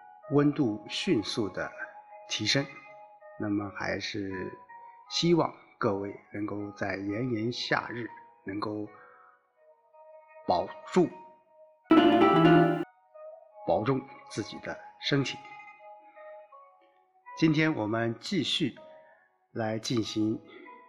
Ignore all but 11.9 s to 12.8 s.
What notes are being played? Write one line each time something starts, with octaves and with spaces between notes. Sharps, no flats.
E4
A2 D4 F4
F4
E4 G4
E3 E4
D4 F4